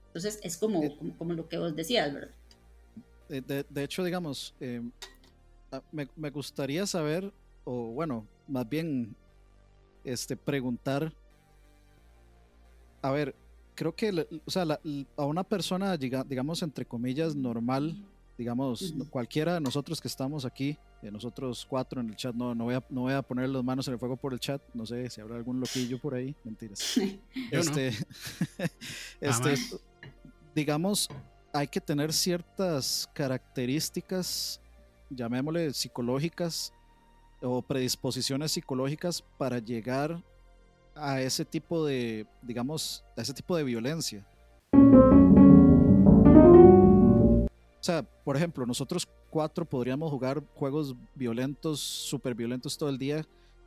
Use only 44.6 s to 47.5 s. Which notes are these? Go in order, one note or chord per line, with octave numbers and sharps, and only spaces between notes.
A#2 C#4
B1 C4
F#2 C#4
G1
C#4
E2
F#1
G2
A1
E2 D4
D#4
F3 F4
F#4
G2
A1
A#2
A#1